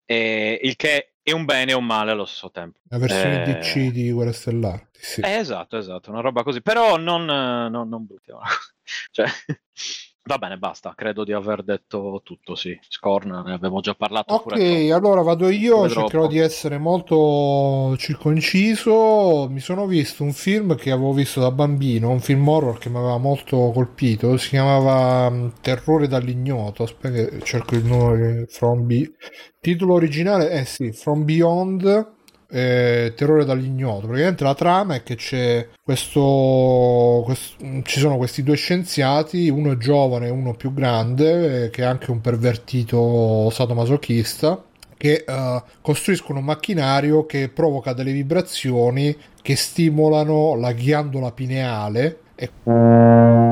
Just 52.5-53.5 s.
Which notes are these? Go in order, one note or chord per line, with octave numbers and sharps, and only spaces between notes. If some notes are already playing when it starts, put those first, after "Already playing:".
A#2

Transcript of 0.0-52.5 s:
Eh, il che è un bene e un male allo stesso tempo. La versione Eh, DC di Guerra Stellare. Sì. eh, esatto, esatto, una roba così, però non, non, non brutti. cioè, va bene, basta, credo di aver detto tutto, sì. Scorn, ne avevo già parlato Ok, troppo. allora vado io, cercherò un po'. di essere molto circonciso. Mi sono visto un film che avevo visto da bambino, un film horror che mi aveva molto colpito, si chiamava mm, Terrore dall'ignoto. Aspetta, cerco il nome From Be- titolo originale, eh sì, From Beyond. Eh, terrore dall'ignoto. Praticamente la trama è che c'è questo, quest- ci sono questi due scienziati uno giovane e uno più grande eh, che è anche un pervertito sadomasochista che eh, costruiscono un macchinario che provoca delle vibrazioni che stimolano la ghiandola pineale e